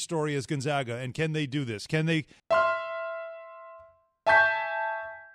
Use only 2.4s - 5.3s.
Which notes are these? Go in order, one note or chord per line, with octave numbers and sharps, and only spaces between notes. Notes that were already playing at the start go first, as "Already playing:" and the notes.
E5 C6 F6
E5 G#5 A5 C#6 G6 B6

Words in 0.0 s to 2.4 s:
story is Gonzaga. And can they do this? Can they